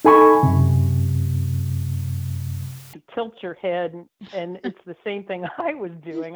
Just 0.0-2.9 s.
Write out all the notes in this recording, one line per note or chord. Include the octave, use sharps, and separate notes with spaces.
D#4 A4 G#5 B5 C#6
F#2 C3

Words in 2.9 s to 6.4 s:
she tilts her head, and, and it's the same thing I was doing.